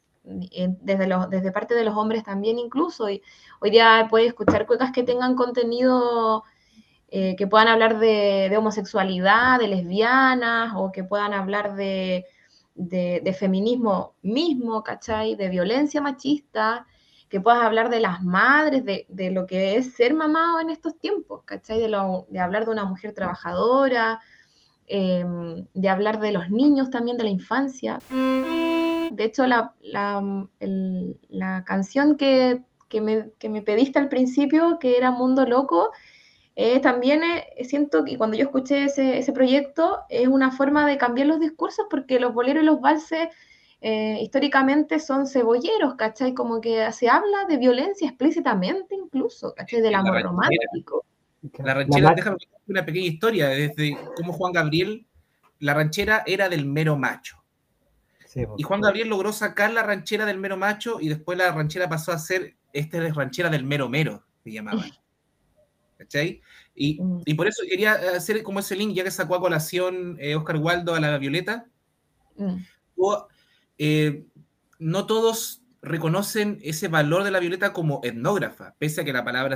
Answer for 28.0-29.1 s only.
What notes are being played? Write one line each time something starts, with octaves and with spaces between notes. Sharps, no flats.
C4
E4